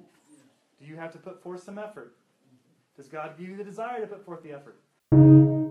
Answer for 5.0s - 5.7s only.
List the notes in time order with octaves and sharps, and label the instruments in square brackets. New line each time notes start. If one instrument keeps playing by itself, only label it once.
[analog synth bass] C#3 [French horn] D#4